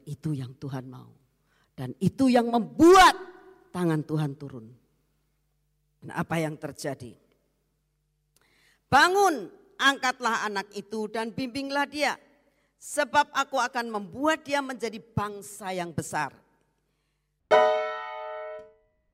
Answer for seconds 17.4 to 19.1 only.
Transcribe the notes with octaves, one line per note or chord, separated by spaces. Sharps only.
A4 D#5 F#5 B5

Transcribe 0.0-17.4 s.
itu yang Tuhan mau. Dan itu yang membuat tangan Tuhan turun. Dan apa yang terjadi? Bangun, angkatlah anak itu dan bimbinglah dia. Sebab aku akan membuat dia menjadi bangsa yang besar.